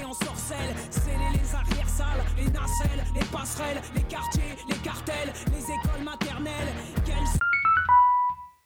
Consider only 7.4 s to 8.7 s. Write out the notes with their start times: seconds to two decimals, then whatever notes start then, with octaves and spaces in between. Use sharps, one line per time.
7.41 F6
7.53 C#7
7.65 E6
7.77 F#6
7.89 B5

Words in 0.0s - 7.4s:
en sorcelle. Scellez les arrière-salles, les nacelles, les passerelles, les quartiers, les cartels, les écoles maternelles. Quelles